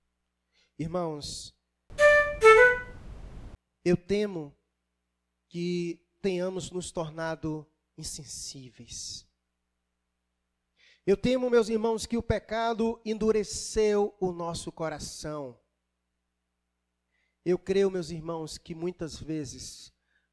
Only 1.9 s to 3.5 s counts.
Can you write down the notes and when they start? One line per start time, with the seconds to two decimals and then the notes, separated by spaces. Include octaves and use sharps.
1.99 D5
2.42 A4
2.57 B4